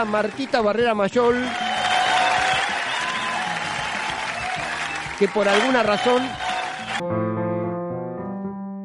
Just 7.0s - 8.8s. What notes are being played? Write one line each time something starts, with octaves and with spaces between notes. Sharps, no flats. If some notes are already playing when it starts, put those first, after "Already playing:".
Already playing: F3
A2
F3
F3
B2
G3
G3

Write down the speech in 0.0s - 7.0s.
a Martita Barrera Mayol, que por alguna razón